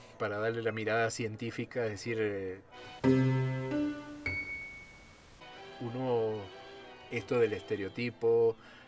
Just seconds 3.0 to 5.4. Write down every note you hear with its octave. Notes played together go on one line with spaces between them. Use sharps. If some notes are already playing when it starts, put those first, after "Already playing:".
C3
D4
C#7